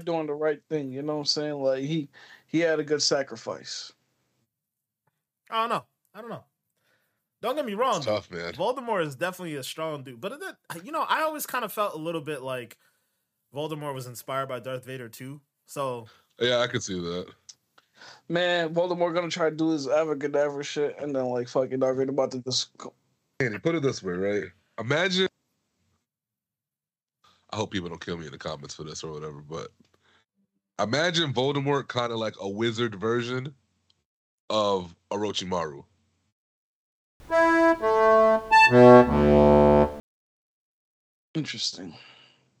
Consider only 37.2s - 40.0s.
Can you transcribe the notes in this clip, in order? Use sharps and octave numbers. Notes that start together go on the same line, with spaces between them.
E4
A3
A5
B2
D2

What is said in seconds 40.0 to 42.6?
interesting.